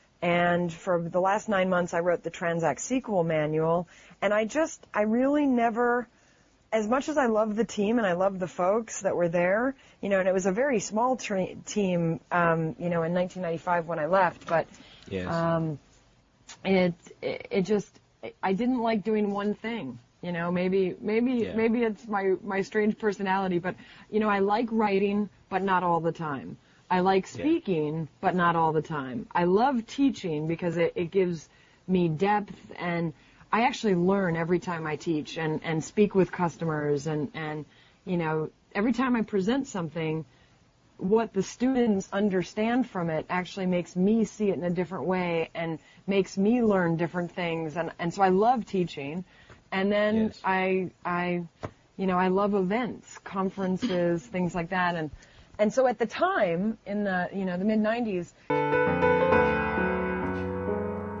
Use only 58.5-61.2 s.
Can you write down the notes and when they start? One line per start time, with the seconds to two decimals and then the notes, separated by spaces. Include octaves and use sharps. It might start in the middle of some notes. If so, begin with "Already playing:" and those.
Already playing: D3 A4 B4
58.72 A4 B4
58.87 F2
59.02 A4 B4
59.21 C5
59.32 D2 A4 B4
59.77 F#3
60.22 F#2
60.68 G#3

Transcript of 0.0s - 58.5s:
And for the last nine months, I wrote the Transact SQL manual. And I just, I really never, as much as I love the team and I love the folks that were there, you know, and it was a very small tre- team, um, you know, in 1995 when I left, but Yes. um, it, it it just I didn't like doing one thing. You know, maybe maybe Yeah. maybe it's my my strange personality, but you know, I like writing, but not all the time. I like Yeah. speaking, but not all the time. I love teaching because it, it gives me depth and I actually learn every time I teach and, and speak with customers and, and, you know, every time I present something, what the students understand from it actually makes me see it in a different way and makes me learn different things and, and so I love teaching. And then Yes. I I you know, I love events, conferences, things like that and and so at the time in the you know, the mid nineties,